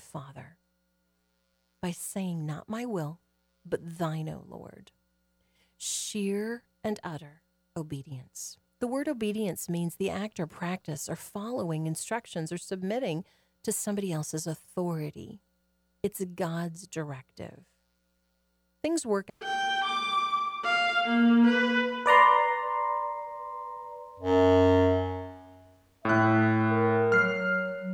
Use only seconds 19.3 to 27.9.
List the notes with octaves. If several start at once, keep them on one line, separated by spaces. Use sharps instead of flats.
G5
D6
F5
A#3
B4
B4 D5 A#5 C6
F#2
A2 E5 F#6
A#4
F#3 F6 C7